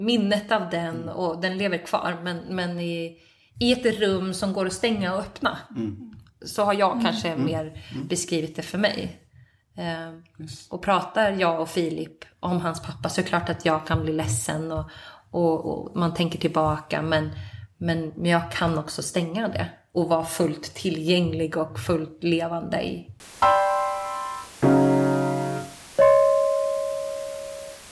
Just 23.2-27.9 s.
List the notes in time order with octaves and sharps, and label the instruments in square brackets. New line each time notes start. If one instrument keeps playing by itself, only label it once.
[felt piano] D5 G5 B5 C6 E6
C#3 F#3 C#4 D#4
[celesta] C#5 D#5 C6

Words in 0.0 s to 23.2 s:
minnet av den mm. och den lever kvar. Men, men i, i ett rum som går att stänga och öppna. Mm. Så har jag kanske mm. mer mm. beskrivit det för mig. Eh, och pratar jag och Filip om hans pappa så är det klart att jag kan bli ledsen och, och, och, man tänker tillbaka. Men, men, men jag kan också stänga det och vara fullt tillgänglig och fullt levande i,